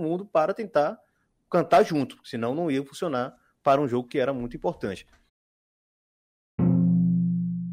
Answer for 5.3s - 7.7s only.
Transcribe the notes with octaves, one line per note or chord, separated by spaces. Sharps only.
B2 F3 C4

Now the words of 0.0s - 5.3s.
mundo para tentar cantar junto, senão não ia funcionar para um jogo que era muito importante.